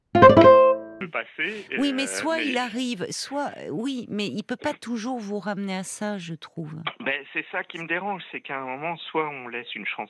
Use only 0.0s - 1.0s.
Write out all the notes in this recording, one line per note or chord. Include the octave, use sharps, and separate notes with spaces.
F4
C5
D5
E4
C5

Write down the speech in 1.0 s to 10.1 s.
le passé. oui, euh, mais soit mais- il arrive, soit oui, mais il peut pas toujours vous ramener à ça, je trouve. Ben, c'est ça qui me dérange, c'est qu'à un moment, soit on laisse une chance